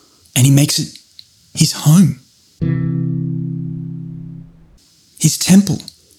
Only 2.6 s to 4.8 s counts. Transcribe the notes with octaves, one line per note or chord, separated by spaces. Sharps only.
C3 E3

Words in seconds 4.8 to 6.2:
his temple.